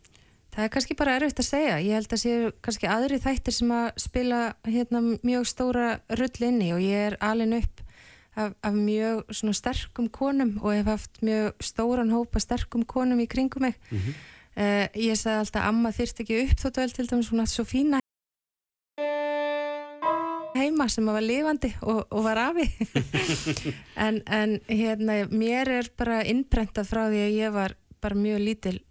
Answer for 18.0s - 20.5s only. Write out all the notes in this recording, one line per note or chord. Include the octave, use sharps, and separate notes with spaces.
D4
E4 D#5 B5 C6